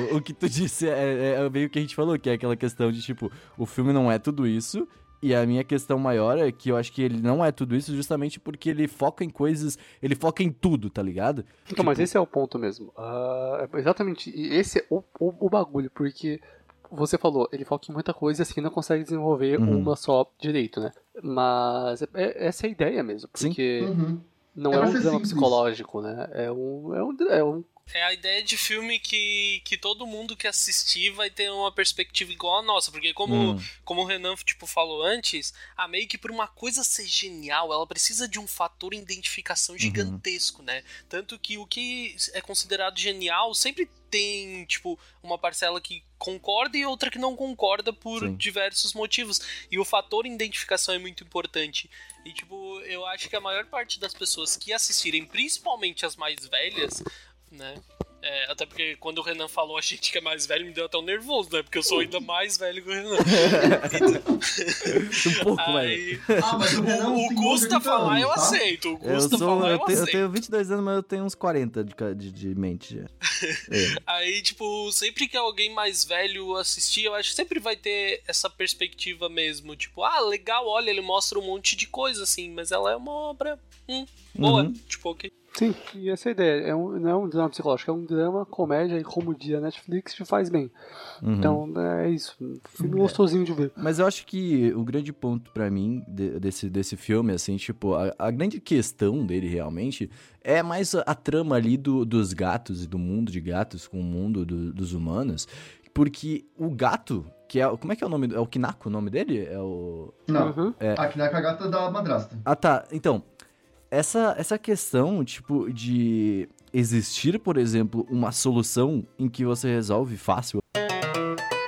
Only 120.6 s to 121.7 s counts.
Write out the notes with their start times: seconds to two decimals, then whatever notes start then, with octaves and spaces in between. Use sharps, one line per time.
120.75 G#3
120.89 F#3
121.02 D#3
121.14 E3
121.38 A5
121.51 B4